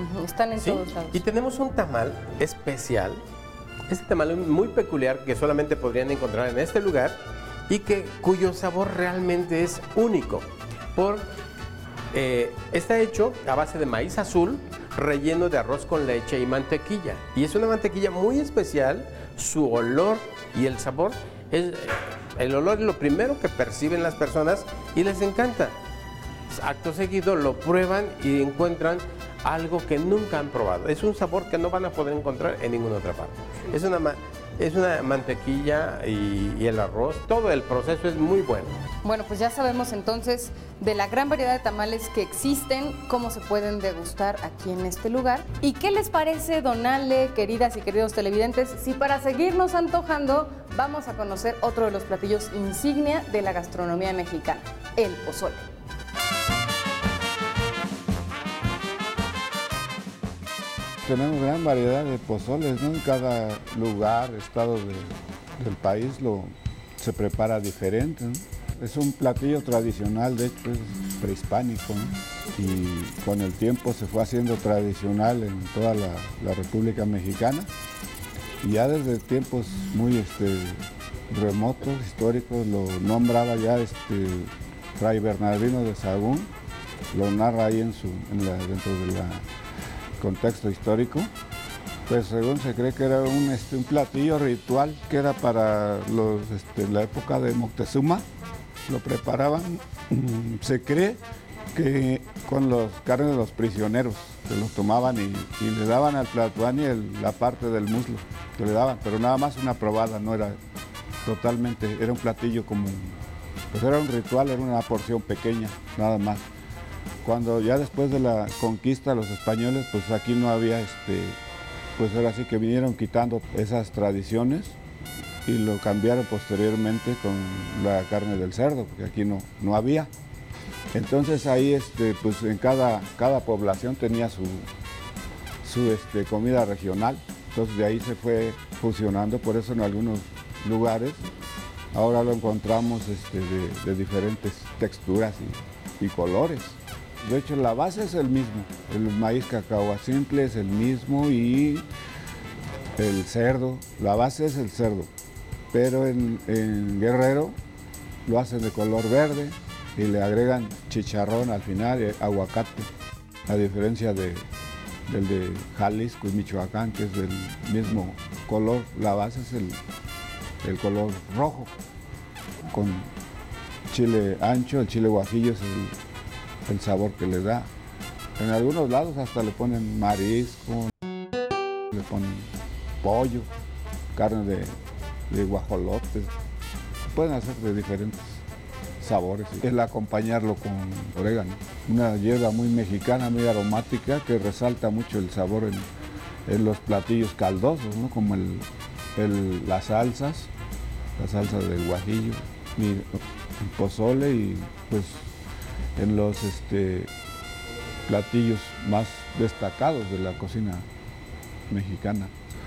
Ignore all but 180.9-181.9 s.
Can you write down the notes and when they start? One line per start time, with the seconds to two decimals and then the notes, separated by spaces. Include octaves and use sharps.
181.02 F#3
181.33 B3
181.51 G4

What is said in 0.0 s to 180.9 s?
están en todos lados. Y tenemos un tamal especial, este tamal muy peculiar que solamente podrían encontrar en este lugar y que cuyo sabor realmente es único. Por, eh, está hecho a base de maíz azul relleno de arroz con leche y mantequilla. Y es una mantequilla muy especial, su olor y el sabor es el olor es lo primero que perciben las personas y les encanta. Acto seguido lo prueban y encuentran algo que nunca han probado. Es un sabor que no van a poder encontrar en ninguna otra parte. Es una, es una mantequilla y, el arroz, todo el proceso es muy bueno. Bueno, pues ya sabemos entonces de la gran variedad de tamales que existen, cómo se pueden degustar aquí en este lugar. ¿Y qué les parece, Donale, queridas y queridos televidentes, si para seguirnos antojando vamos a conocer otro de los platillos insignia de la gastronomía mexicana, el pozole? Tenemos gran variedad de pozoles, ¿no? En cada lugar, estado del país lo, se prepara diferente, Es un platillo tradicional, de hecho es prehispánico, Y con el tiempo se fue haciendo tradicional en toda la, República Mexicana. Y ya desde tiempos muy este, remotos, históricos, lo nombraba ya este Fray Bernardino de Sagún, lo narra ahí en su, dentro de la contexto histórico, pues según se cree que era un, este, un platillo ritual que era para los, este, la época de Moctezuma, lo preparaban, mm, se cree que con los carnes de los prisioneros, se los tomaban y, le daban al platuani la parte del muslo, que le daban, pero nada más una probada, no era totalmente, era un platillo como, pues era un ritual, era una porción pequeña, nada más cuando ya después de la conquista los españoles, pues aquí no había, este, pues ahora sí que vinieron quitando esas tradiciones y lo cambiaron posteriormente con la carne del cerdo, porque aquí no, no había. Entonces ahí, este, pues en cada, cada población tenía su, su este, comida regional, entonces de ahí se fue fusionando, por eso en algunos lugares ahora lo encontramos este, de, diferentes texturas y colores. De hecho, la base es el mismo. El maíz cacao simple es el mismo y el cerdo. La base es el cerdo. Pero en, Guerrero lo hacen de color verde y le agregan chicharrón al final y aguacate. A diferencia de, del de Jalisco y Michoacán, que es del mismo color. La base es el, el color rojo con chile ancho, el chile guajillo es el el sabor que le da. En algunos lados hasta le ponen marisco,